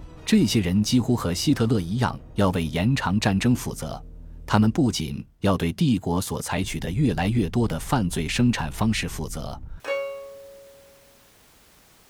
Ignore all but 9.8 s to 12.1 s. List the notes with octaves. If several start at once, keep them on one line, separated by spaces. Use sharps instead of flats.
C#3 C#5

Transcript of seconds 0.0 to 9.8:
这些人几乎和希特勒一样，要为延长战争负责。他们不仅要对帝国所采取的越来越多的犯罪生产方式负责，